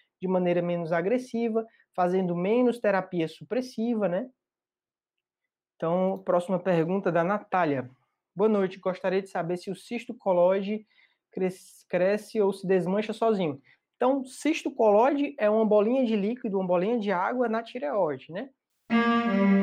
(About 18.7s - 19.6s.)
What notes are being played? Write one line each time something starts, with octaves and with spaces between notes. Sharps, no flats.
A#3
G3